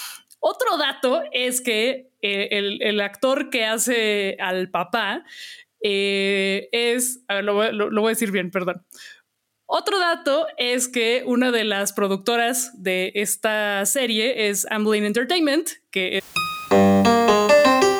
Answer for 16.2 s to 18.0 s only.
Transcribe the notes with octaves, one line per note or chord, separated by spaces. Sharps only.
D#6
G2
A#3
G#3
D4
C4
G4